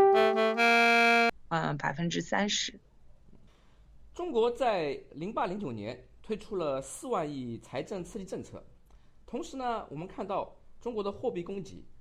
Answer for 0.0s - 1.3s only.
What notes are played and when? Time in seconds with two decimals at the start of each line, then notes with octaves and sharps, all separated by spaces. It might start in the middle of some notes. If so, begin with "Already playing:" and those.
Already playing: G4
0.14 A3
0.36 A3
0.57 A#3